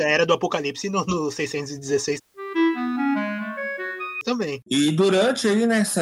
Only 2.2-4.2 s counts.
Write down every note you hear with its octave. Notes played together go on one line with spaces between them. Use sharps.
G4
E4
B3
C#4
G#3
A3
C#5
F#4
D#6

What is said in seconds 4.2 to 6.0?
também. E durante aí, né, essa,